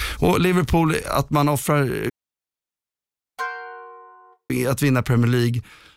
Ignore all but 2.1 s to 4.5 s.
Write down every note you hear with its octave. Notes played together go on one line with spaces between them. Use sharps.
F#4 A#4 C6 G6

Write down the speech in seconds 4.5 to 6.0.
att vinna Premier League,